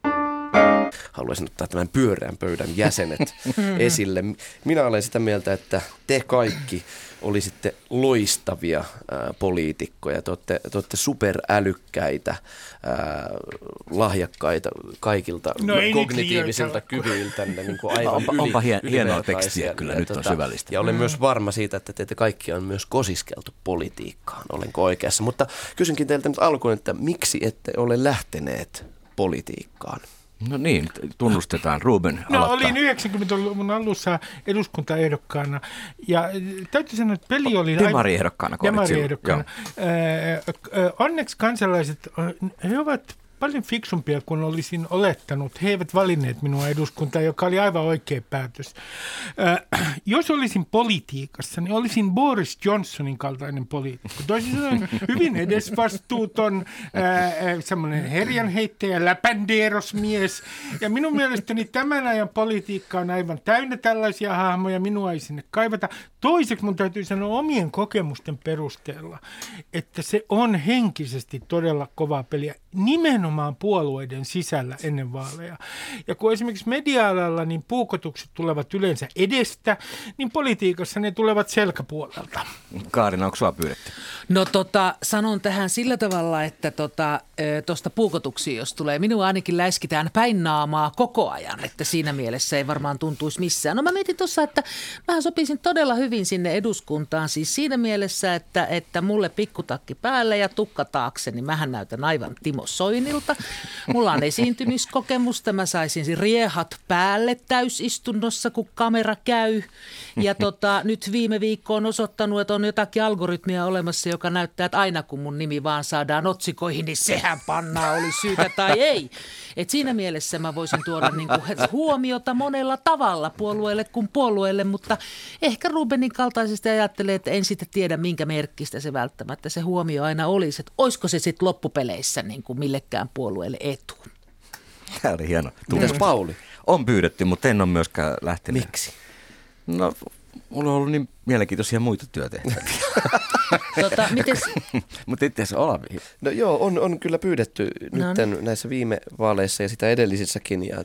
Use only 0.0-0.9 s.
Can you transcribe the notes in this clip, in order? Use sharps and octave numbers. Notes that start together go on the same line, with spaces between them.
D4
G#3 C#4 D#4 D#5 F5 D6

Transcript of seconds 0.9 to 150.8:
haluaisin ottaa tämän pyöreän pöydän jäsenet esille. Minä olen sitä mieltä, että te kaikki olisitte loistavia ää, poliitikkoja, te olette, te olette superälykkäitä, ää, lahjakkaita kaikilta No kognitiivisilta liioitella. kyvyiltä, niin kuin aivan Onpa- yli, onpa hien- hienoa tekstiä kyllä, Ja nyt on syvällistä. Ja olen myös varma siitä, että teitä kaikkia on myös kosiskeltu politiikkaan, olenko oikeassa. Mutta kysynkin teiltä nyt alkuun, että miksi ette ole lähteneet politiikkaan? No niin, tunnustetaan. Ruben No aloittaa. olin 90-luvun alussa eduskuntaehdokkaana ja eh, täytyy sanoa, että peli oli... Demariehdokkaana, Demariehdokkaana. Äh, äh, Onneksi kansalaiset, he ovat paljon fiksumpia kuin olisin olettanut. He eivät valinneet minua eduskuntaan, joka oli aivan oikea päätös. Äh, jos olisin politiikassa, niin olisin Boris Johnsonin kaltainen poliitikko. Toisin sanoen hyvin edesvastuuton, äh, äh, semmoinen herjanheittäjä, läpändeerosmies. Ja minun mielestäni tämän ajan politiikka on aivan täynnä tällaisia hahmoja. Minua ei sinne kaivata. Toiseksi mun täytyy sanoa omien kokemusten perusteella, että se on henkisesti todella kovaa peliä nimenomaan puolueiden sisällä ennen vaaleja. Ja kun esimerkiksi media-alalla niin puukotukset tulevat yleensä edestä, niin politiikassa ne tulevat selkäpuolelta. Kaarina, onko sua pyydetty? No tota, sanon tähän sillä tavalla, että tuosta tota, puukotuksia, jos tulee, minua ainakin läiskitään päin naamaa koko ajan, että siinä mielessä ei varmaan tuntuisi missään. No mä mietin tuossa, että mähän sopisin todella hyvin sinne eduskuntaan, siis siinä mielessä, että, että mulle pikkutakki päälle ja tukka taakse, niin mähän näytän aivan Timo Soinilta. Mulla on esiintymiskokemusta, mä saisin riehat päälle täysistunnossa, kun kamera käy. Ja tota, nyt viime viikko on osoittanut, että on jotakin algoritmia olemassa, joka näyttää, että aina kun mun nimi vaan saadaan otsikoihin, niin sehän pannaa, oli syytä tai ei. Et siinä mielessä mä voisin tuoda niinku huomiota monella tavalla puolueelle kuin puolueelle, mutta ehkä Rubenin kaltaisesti ajattelee, että en sitten tiedä, minkä merkkistä se välttämättä se huomio aina olisi. Että olisiko se sitten loppupeleissä niin kuin millekään puolueelle etu. Tämä oli hieno. Mitäs. Pauli? On pyydetty, mutta en ole myöskään lähtenyt. Miksi? No, mulla on ollut niin mielenkiintoisia muita työtehtäviä. Tota, mites, mutta itse asiassa Olavi, No joo, on, on kyllä pyydetty No nyt näissä viime vaaleissa ja sitä edellisissäkin ja